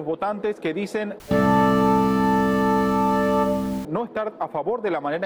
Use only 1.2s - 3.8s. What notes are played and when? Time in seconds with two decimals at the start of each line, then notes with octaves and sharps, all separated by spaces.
1.31 C2 A2 A4 D5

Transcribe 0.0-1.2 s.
los votantes que dicen